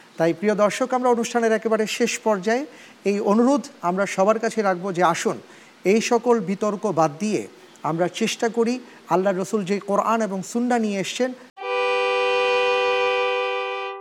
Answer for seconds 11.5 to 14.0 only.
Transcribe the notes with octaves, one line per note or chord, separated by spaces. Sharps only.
G4 B4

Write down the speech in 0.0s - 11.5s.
তাই প্রিয় দর্শক, আমরা অনুষ্ঠানের একেবারে শেষ পর্যায়ে এই অনুরোধ আমরা সবার কাছে রাখব যে আসুন এই সকল বিতর্ক বাদ দিয়ে আমরা চেষ্টা করি আল্লাহ রসুল যে কোরআন এবং সুন্না নিয়ে এসছেন,